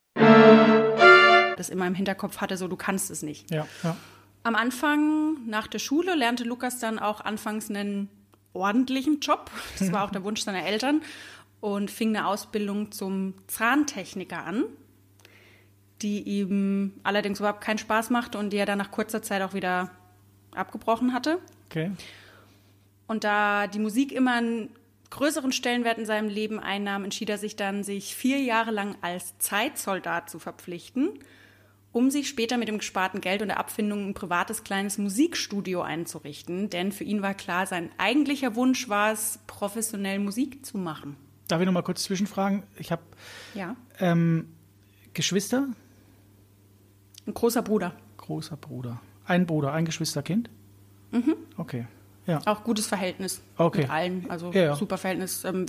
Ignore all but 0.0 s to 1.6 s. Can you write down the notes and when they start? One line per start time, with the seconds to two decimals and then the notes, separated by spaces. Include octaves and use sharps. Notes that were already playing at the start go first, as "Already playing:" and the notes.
0.19 D3 A3 A#3 E5
0.99 F#4 D5 F5